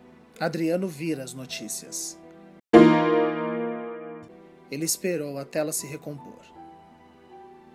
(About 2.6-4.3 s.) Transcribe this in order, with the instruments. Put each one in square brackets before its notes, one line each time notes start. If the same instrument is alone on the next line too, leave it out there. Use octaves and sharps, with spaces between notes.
[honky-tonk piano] E3 A#3 D#4 F4